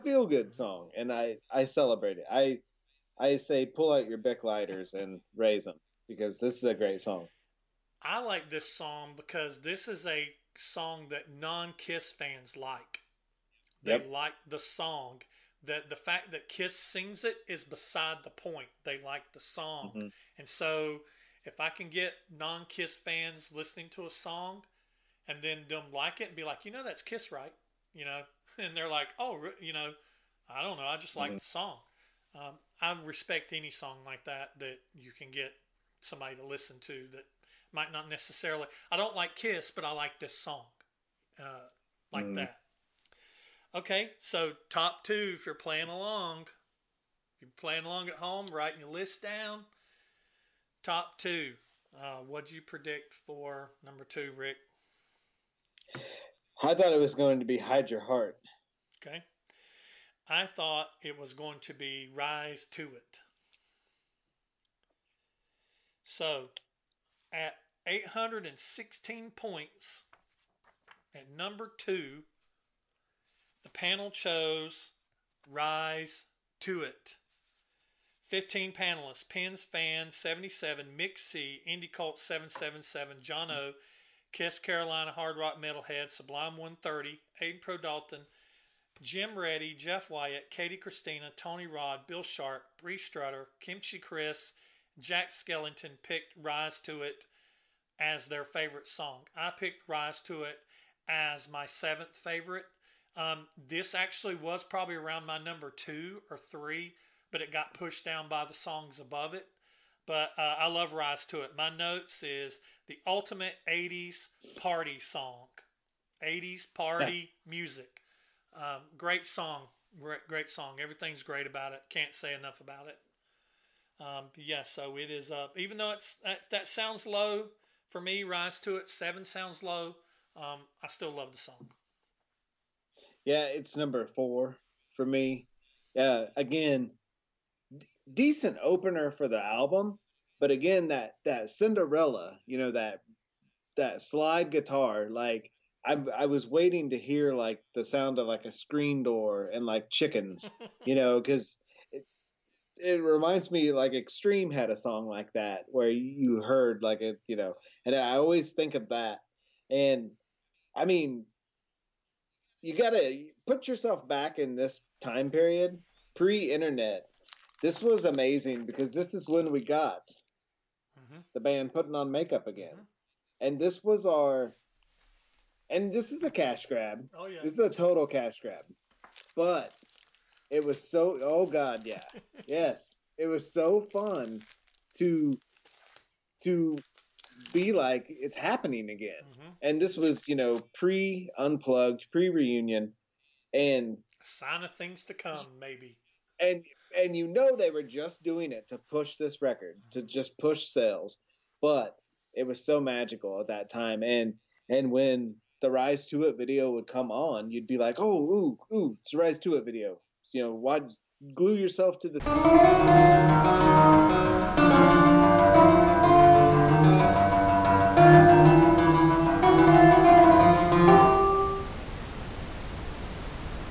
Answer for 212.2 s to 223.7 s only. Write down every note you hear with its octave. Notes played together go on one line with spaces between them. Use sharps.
D4
D#4
E4
F4
F#3 F#4
D#3
F4
F#3
D#3
G#2
F#3
D#3 D#4
G#2
G#2
F#3
G#2
G#2
F3 D4
F3 C#4
D4
F3
F3
G2
G2
F3 E4
G2
G2
D3 F4
G2
D3
G2
D#3
F#3
G2
G2
G2
G2
G2
G2
D#3 F4
G2
D#3
E3
G2
E3
E3
E3
G2
E3 F#4
E3
F4
E3
E3 F#4
G2 F4
E4
G2
F4
F3
F3
F3
F#2 G4